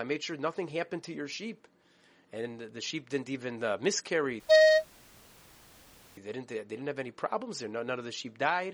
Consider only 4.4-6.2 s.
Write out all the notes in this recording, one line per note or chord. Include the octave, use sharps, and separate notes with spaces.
D#5